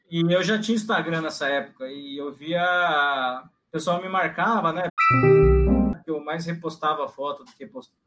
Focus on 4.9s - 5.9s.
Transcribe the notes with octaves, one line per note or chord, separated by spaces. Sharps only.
D#6 E6 B6 D7 E7
B2 C4
D#3 G4
B1
G3 G#3 A#3 C4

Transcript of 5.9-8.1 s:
Porque eu mais repostava foto do que post...